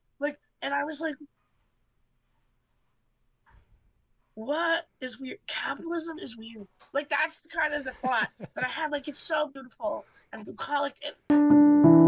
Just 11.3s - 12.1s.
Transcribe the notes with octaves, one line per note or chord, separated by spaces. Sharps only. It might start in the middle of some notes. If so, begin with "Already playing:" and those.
Already playing: D4
D4
E3